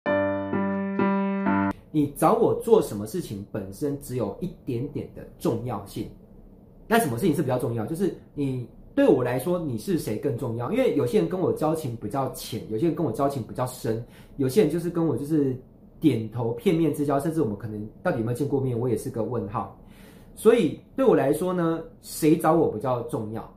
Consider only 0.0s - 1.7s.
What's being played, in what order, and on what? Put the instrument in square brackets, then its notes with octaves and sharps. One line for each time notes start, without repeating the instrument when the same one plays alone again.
[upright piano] G2 D5
G3
G3
G2